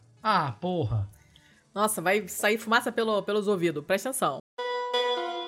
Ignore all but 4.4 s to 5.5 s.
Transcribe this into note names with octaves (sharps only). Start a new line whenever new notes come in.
B4
B4
F4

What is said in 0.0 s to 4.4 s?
Ah, porra. Nossa, vai sair fumaça pelo, pelos ouvidos. Presta atenção.